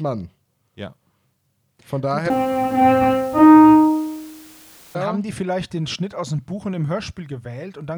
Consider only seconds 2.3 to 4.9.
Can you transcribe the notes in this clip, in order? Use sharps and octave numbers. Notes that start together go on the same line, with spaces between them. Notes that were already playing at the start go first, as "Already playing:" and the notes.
Already playing: C4
C4
D#4